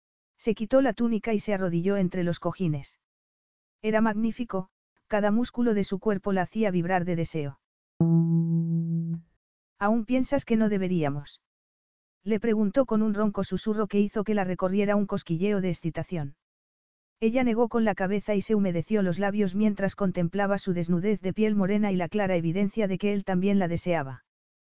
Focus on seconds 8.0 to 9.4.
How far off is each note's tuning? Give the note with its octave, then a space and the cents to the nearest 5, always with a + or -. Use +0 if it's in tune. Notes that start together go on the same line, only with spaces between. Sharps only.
E3 +10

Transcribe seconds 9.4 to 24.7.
¿Aún piensas que no deberíamos? Le preguntó con un ronco susurro que hizo que la recorriera un cosquilleo de excitación. Ella negó con la cabeza y se humedeció los labios mientras contemplaba su desnudez de piel morena y la clara evidencia de que él también la deseaba.